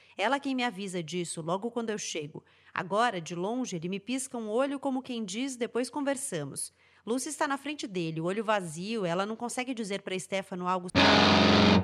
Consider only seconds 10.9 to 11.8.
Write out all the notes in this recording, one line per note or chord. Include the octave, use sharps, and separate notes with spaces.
F#2 G#3